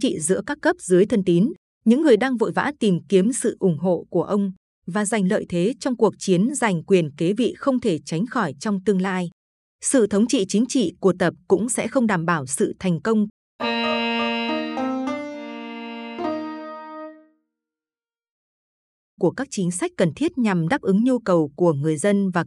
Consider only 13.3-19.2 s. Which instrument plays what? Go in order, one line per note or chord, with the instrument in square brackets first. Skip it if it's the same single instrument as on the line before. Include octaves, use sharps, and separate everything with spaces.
[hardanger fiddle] A#3 [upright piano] D5
[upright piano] D#5
D5
D5
D#4
C4
D4
[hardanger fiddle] A#3
[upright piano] F4
D#4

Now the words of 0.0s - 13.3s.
trị giữa các cấp dưới thân tín, những người đang vội vã tìm kiếm sự ủng hộ của ông và giành lợi thế trong cuộc chiến giành quyền kế vị không thể tránh khỏi trong tương lai. Sự thống trị chính trị của tập cũng sẽ không đảm bảo sự thành công